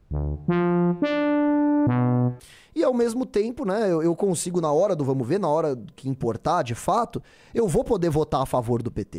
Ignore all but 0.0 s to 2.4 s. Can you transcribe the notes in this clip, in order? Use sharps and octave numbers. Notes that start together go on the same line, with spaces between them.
D2
F3
D4
B2